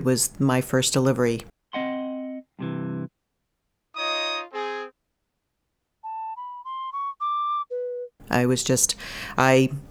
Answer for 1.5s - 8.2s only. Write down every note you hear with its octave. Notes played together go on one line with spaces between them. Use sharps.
C4 D#5 F#5 C6
G2 C3 E3
D#4 F4 C#5 D#5 D#6
C4 G#4
A5
B5
C6
C#6
D6
B4